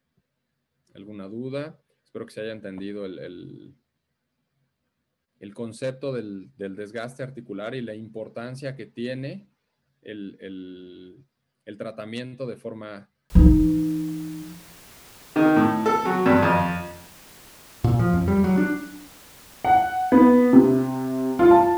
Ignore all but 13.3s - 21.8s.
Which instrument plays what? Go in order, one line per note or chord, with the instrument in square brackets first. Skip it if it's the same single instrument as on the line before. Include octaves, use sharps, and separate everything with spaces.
[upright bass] E3 D#4
[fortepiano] D#3
A2
A4
F#3
G2
F2
[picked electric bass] A#2
F3
F2
G3
F#3
D4
[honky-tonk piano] F#5
B3
C3
F4
A5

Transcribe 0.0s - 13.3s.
alguna duda. Espero que se haya entendido el, el, concepto del, desgaste articular y la importancia que tiene el, tratamiento de forma,